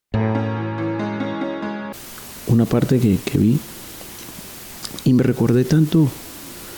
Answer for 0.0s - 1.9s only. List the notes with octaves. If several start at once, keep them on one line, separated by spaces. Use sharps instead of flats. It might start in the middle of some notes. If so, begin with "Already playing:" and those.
F#2 A2
C#4
E3
E3
G#3
C#4
C#4
G#3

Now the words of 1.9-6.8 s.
una parte que, que vi y me recordé tanto